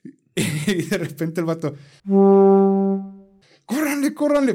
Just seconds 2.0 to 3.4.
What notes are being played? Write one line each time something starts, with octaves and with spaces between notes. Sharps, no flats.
G3